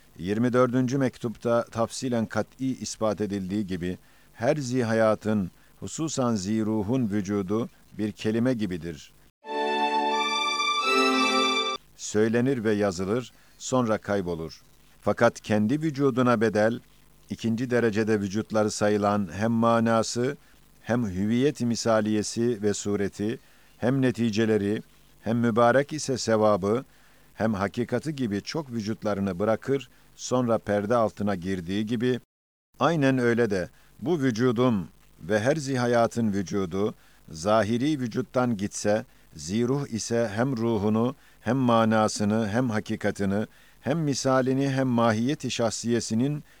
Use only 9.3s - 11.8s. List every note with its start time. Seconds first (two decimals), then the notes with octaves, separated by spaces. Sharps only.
9.47 A3 D4 F#4 A5
10.16 D6
10.82 A3 C4 G4 E6
11.17 D6